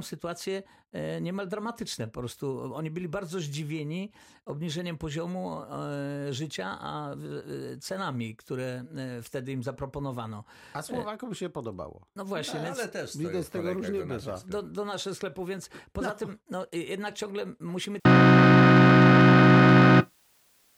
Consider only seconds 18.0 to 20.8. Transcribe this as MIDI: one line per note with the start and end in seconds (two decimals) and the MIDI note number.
18.05 20.00 48
18.05 20.00 54
18.05 20.00 63